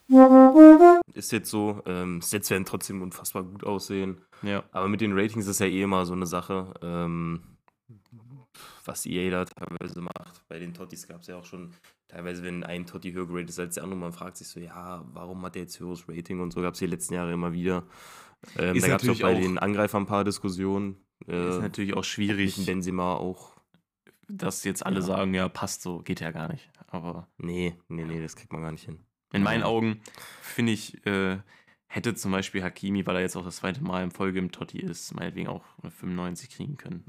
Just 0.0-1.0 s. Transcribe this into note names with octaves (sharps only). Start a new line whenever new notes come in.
C4
C4
D#4
F4